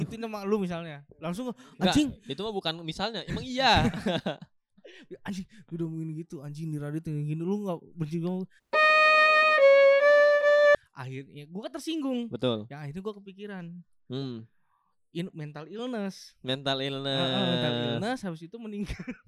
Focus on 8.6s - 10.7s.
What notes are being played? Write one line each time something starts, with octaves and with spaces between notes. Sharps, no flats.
D#5
C#5
D5
D5